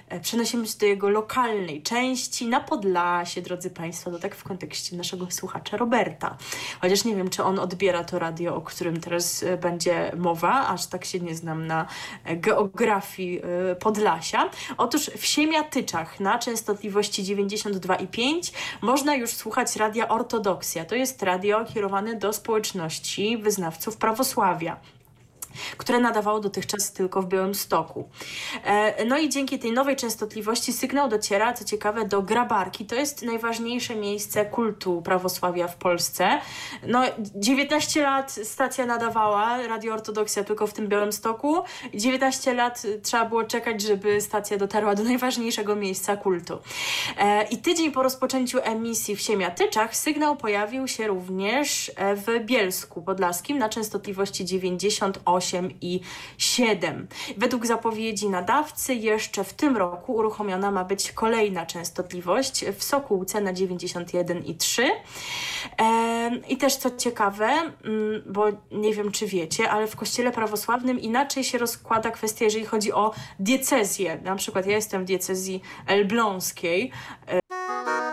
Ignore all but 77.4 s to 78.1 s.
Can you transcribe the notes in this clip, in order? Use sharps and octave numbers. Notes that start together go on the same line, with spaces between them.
F#4
B3 G#4
D#4 F#4 A#4